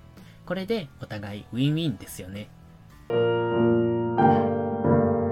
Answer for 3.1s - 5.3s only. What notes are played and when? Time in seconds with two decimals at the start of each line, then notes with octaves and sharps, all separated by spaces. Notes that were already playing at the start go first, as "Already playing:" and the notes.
Already playing: A#2 F3 A#3 A#4
3.51 A#2 F3 A#3
4.17 G2 D3 G3 A#3 G5
4.84 G2 D3 G3 A#3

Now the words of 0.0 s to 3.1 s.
これでお互いウィンウィンですよね。